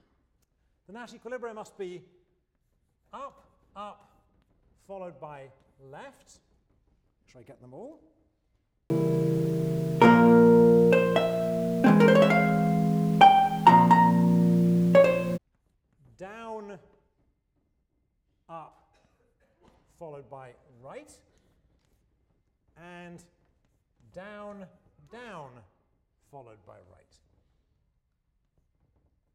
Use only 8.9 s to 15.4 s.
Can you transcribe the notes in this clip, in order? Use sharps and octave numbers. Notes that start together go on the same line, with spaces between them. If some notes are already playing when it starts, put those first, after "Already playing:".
Already playing: C#3 E3 G3 A#3 E4
A#2 F3 A#3 A#4
C5
E5
E3 G#3 C4
A#4
C5
C#5
E5
F5
G5
A#2 F3 C4 A#5
A#5
C#5
C5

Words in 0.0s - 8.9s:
The Nash equilibria must be up, up, followed by left, should I get them all?